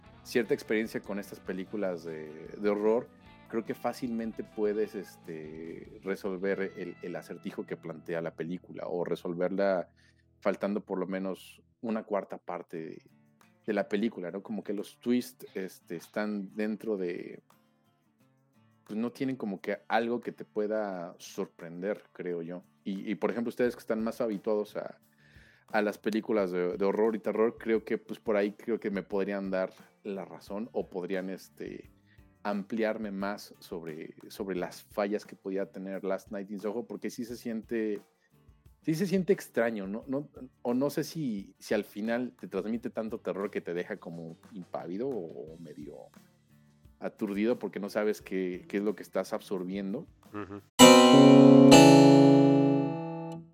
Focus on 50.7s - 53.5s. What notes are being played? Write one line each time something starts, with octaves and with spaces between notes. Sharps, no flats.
B2 C4 B5
C#3
E3 D4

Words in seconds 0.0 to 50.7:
cierta experiencia con estas películas de, de horror, creo que fácilmente puedes este, resolver el, el acertijo que plantea la película o resolverla faltando por lo menos una cuarta parte de, la película, ¿no? Como que los twists este, están dentro de... Pues no tienen como que algo que te pueda sorprender, creo yo. Y, y, por ejemplo, ustedes que están más habituados a, a las películas de, de horror y terror, creo que pues por ahí creo que me podrían dar la razón o podrían este, ampliarme más sobre, sobre las fallas que podía tener Last Night in Soho, porque sí se siente sí se siente extraño, ¿no? no o no sé si, si al final te transmite tanto terror que te deja como impávido o medio aturdido porque no sabes qué, qué es lo que estás absorbiendo